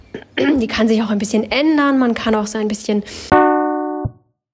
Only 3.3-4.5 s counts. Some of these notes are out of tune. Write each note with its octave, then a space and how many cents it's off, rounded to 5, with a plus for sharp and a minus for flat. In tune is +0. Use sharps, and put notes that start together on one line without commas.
D4 +35 F#4 -5